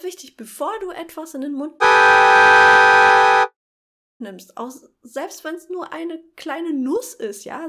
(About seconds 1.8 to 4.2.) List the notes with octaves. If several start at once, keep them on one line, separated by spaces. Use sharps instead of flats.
G4 A4 B4 G5 G#5 D#6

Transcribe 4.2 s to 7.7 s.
nimmst, auch selbst wenn es nur eine kleine Nuss ist, ja,